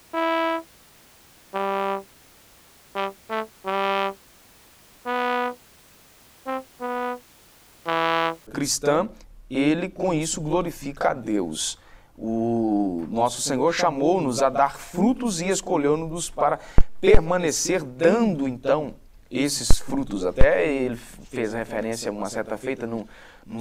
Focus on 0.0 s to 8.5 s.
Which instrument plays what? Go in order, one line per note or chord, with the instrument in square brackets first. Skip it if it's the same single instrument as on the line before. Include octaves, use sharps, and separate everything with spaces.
[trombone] E4
G3
G3
A3
G3
B3
C4
B3
E3